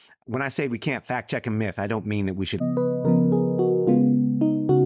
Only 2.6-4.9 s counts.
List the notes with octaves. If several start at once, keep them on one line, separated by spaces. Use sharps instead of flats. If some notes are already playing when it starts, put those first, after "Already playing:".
Already playing: C#3 F3 B3 D#5
B4
C#3 F3 B3 A#4
G#4
F#4
C#3 G#3 B3 F4
D#4
C#3 F#4